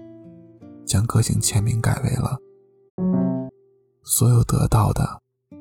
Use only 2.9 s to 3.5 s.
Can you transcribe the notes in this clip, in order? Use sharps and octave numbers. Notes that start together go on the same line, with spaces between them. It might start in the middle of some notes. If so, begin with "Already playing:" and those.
F#3
C3